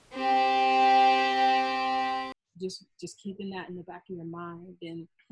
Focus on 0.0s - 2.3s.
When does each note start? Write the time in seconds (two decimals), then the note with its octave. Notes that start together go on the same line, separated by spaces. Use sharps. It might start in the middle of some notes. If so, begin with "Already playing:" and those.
0.14 C4 G4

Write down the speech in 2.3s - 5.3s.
just just keeping that in the back of your mind. And